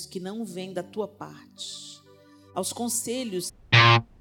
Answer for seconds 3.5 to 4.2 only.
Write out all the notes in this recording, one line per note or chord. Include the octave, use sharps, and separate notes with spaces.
A#2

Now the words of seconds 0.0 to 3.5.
que não vêm da tua parte, aos conselhos